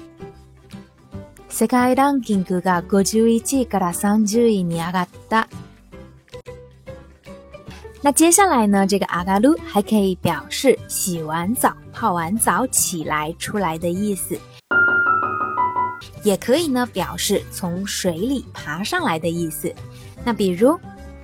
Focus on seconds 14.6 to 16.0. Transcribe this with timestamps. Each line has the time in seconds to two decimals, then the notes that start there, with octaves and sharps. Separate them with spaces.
14.71 F6
14.88 F6
15.06 E6
15.23 D#6
15.41 D#6
15.57 B5
15.76 B5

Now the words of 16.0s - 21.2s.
也可以呢表示从水里爬上来的意思。那比如，